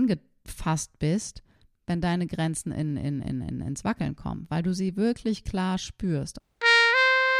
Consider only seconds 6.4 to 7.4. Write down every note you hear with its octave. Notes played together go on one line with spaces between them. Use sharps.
A#4
C5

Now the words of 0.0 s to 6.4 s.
fast bist, wenn deine Grenzen in, in, in, in, ins Wackeln kommen, weil du sie wirklich klar spürst.